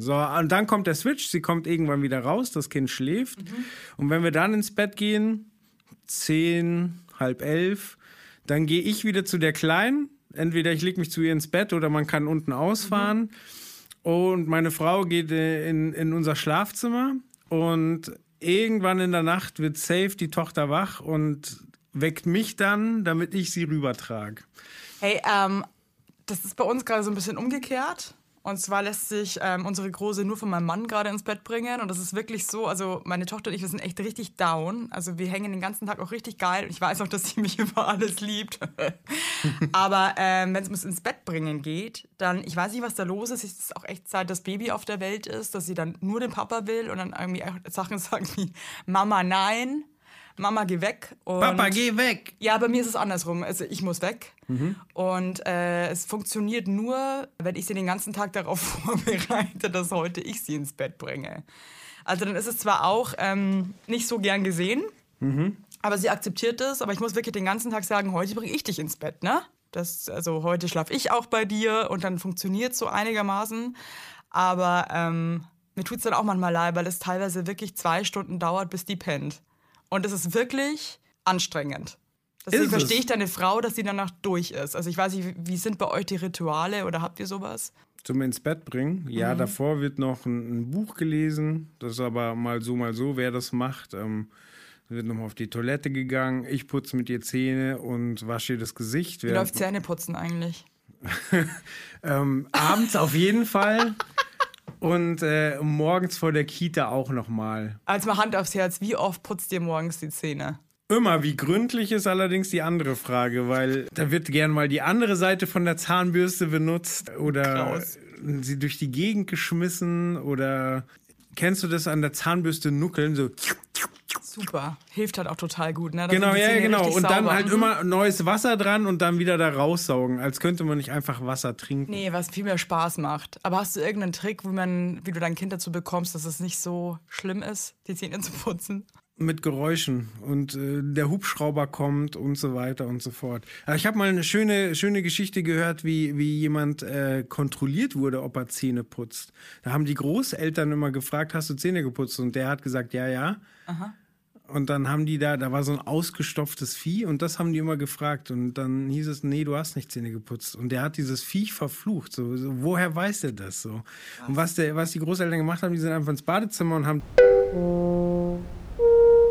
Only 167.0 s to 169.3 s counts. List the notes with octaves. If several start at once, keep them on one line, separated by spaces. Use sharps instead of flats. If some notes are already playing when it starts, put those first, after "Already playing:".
G4 B4
F3
A#4